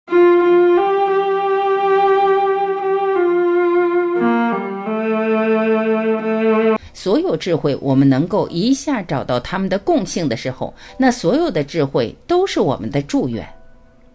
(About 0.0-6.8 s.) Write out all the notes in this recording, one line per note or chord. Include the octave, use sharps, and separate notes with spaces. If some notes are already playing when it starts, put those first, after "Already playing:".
F4
F4
G4
G4
G4
F4
A#3
G3
A3
A3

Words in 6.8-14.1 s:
所有智慧，我们能够一下找到他们的共性的时候，那所有的智慧都是我们的祝愿。